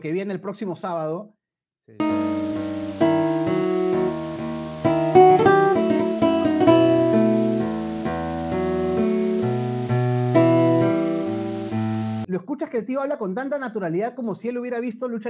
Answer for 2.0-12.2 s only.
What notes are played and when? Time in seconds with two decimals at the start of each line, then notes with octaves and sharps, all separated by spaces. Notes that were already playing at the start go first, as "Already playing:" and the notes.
Already playing: A3 D#4
2.09 G2
2.55 G2
3.00 D#3 E4
3.47 F#3
3.93 D#2
4.39 D#2
4.84 D#3 E4
5.15 F#4
5.29 F#3
5.39 A4
5.46 G4
5.75 A3 E4
5.90 D#4
5.99 E4
6.22 F#2 E4
6.45 D#4
6.60 F#4
6.67 B2 E4
7.13 A3
7.60 E2
8.05 E2
8.52 F#3
8.97 A3
9.42 B2
9.89 B2
10.34 E3 E4
10.81 G3
11.26 A2
11.71 A2